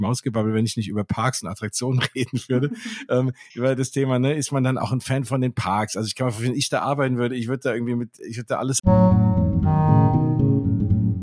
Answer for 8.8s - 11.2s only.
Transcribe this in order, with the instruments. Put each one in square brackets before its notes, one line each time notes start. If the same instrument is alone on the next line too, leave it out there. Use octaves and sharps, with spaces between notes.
[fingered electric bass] F#2 A2 [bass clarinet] F#3
[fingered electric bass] F#2 A2
E2 G#2
E2
[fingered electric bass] F#2 [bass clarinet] D#3
[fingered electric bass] A2 C#3
B2 D#3
A2 C#3
F#2 A2
G#2
F#2 A2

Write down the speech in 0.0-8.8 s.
Mausgebabbel, wenn ich nicht über Parks und Attraktionen reden würde. ähm, über das Thema, ne, ist man dann auch ein Fan von den Parks. Also ich kann vorstellen, wenn ich da arbeiten würde, ich würde da irgendwie mit, ich würde da alles